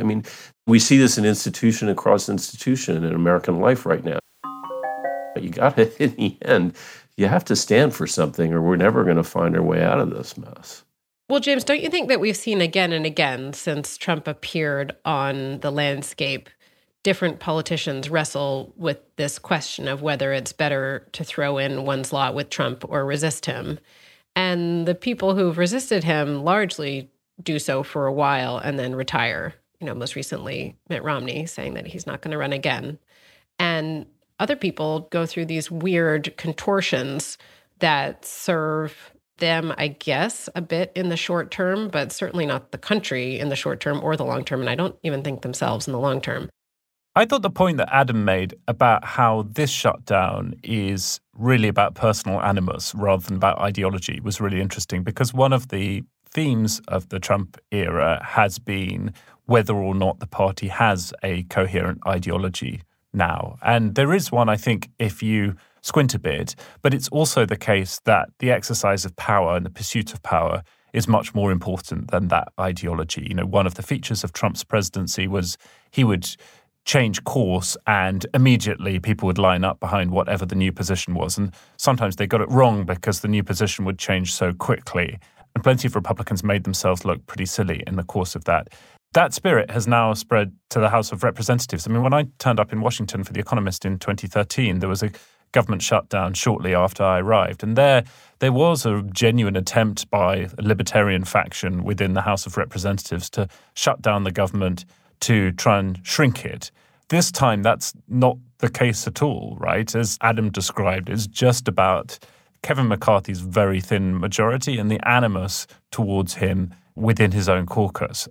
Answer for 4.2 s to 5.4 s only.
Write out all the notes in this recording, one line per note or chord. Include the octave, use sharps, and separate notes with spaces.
C#4 C6 D#6
A#5 C#6
C5
D#5 G5
C#4
C#5 F5